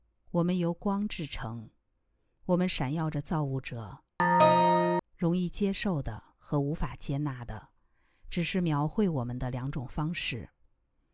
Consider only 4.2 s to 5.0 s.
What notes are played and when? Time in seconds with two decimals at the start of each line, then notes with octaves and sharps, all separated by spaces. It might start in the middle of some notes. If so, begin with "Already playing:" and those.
Already playing: F3 A#5
4.40 D#4